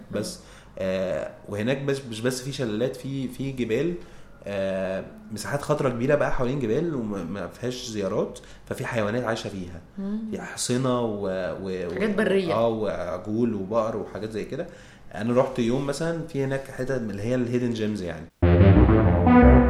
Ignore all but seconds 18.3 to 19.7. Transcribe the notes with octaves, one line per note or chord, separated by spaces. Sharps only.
F2
G2
B1
A2
F2
B3
C2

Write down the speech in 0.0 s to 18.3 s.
بس آه وهناك بس مش بس في شلالات في في جبال آه مساحات خضراء كبيرة بقى حوالين جبال وما فيهاش زيارات ففي حيوانات عايشة فيها. في حصنه و, و... حاجات برية. آه وعجول وبقر وحاجات زي كده. أنا رحت يوم مثلا في هناك من اللي هي ال hidden gems يعني.